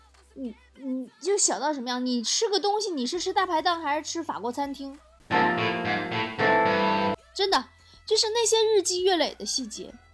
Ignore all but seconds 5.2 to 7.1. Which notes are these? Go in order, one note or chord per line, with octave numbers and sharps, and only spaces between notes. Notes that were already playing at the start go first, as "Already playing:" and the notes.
G#2 C3 F3 A#3
A2
G#2
A2
G#2 E3 A3 C4
G2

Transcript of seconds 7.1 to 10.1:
真的，就是那些日积月累的细节，